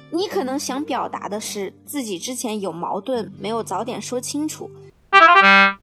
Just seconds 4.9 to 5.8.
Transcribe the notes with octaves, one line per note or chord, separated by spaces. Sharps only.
G4
E4
F4
G4
G3